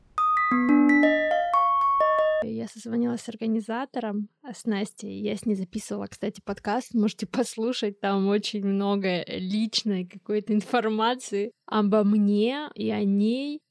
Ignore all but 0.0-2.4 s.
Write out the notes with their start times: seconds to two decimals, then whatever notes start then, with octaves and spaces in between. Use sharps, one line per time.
0.18 D#6
0.37 B6
0.52 B3
0.69 D4
0.89 B6
1.03 D#5
1.31 F5
1.54 C#6
1.81 C#6
2.00 D#5
2.19 D#5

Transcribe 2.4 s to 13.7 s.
Я созвонилась с организатором, а с Настей. Я с ней записывала, кстати, подкаст. Можете послушать, там очень много личной какой-то информации обо мне и о ней.